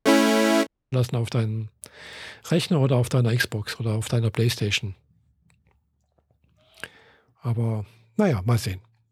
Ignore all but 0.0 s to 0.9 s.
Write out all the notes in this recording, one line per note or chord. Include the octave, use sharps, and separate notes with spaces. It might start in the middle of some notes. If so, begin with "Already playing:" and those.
A3 C#4 E4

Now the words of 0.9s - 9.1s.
lassen auf deinem Rechner oder auf deiner Xbox oder auf deiner Playstation. Aber naja, mal sehen.